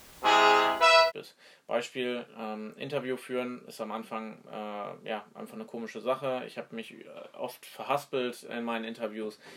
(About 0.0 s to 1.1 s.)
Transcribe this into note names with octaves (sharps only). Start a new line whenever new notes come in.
C3 G#3 E4 G#4
B4 E5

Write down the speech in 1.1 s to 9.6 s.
bist. Beispiel, ähm, Interview führen ist am Anfang äh, ja, einfach eine komische Sache. Ich habe mich äh, oft verhaspelt in meinen Interviews.